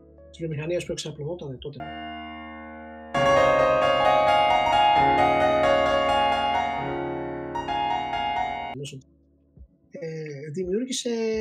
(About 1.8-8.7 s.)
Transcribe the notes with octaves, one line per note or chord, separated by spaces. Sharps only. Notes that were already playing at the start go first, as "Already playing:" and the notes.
Already playing: D#2 D#3 F5
C#2 C3 D#3 C#5 F5
C#5
C5 D#5
C5 D#5
C#5 F5
G#5
D#5 F#5
F5 G#5
F#5 A#5
A#5
F5 G#5
D#2 C#3 F3 F5 G#5
D#5 F#5
D#5 F#5
C#5 F5
C#5 F5
F5 G#5
F5 G#5
F#5 A#5
D#2 C#3 F3
A#5
F5 G#5
F#5 A#5
F5 G#5
F#5 A#5